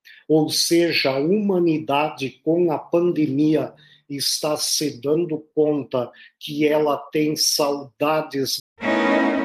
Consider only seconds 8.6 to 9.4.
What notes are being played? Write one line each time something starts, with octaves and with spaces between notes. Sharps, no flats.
A3 B3 C#4 D#4 E4 A#4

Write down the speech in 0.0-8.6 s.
Ou seja, a humanidade com a pandemia está se dando conta que ela tem saudades